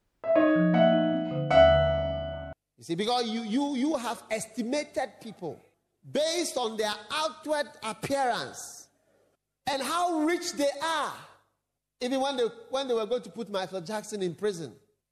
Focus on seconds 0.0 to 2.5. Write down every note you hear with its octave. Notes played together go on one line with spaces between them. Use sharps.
E5
D#4 C#5 D#5
F3
A#3 E5 F#5
D#4
C4
D3
D#2 E5 F#5
D3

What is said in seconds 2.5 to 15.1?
You see, because you, you, you have estimated people based on their outward appearance and how rich they are. Even when they, when they were going to put Michael Jackson in prison,